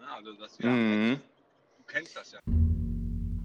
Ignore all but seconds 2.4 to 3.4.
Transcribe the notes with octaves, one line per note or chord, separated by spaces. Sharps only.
F#1 E2